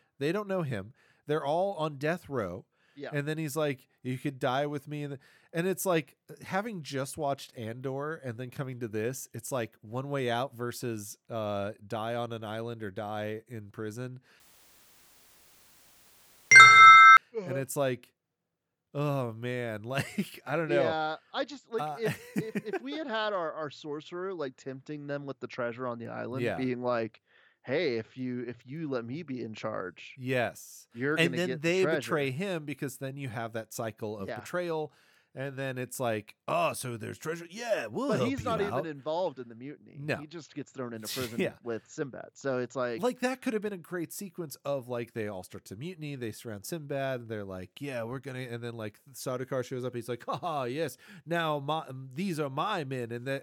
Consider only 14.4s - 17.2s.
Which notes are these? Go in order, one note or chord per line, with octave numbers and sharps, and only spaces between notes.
E6 G6 C7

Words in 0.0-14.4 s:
They don't know him. They're all on death row. yeah And then he's like, "You could die with me," and and it's like having just watched Andor and then coming to this. It's like one way out versus uh, die on an island or die in prison,